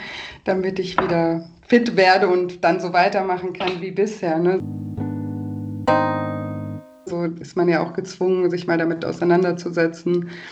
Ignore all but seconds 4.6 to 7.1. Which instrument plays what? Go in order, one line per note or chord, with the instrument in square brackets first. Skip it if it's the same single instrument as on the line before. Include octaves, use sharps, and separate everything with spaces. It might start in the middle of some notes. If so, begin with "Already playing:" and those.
Already playing: [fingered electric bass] G#2 D#3 B3 D4
G#2 D#3 B3 D4
[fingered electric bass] G#2 D#3 B3 D4 [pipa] C4 D#4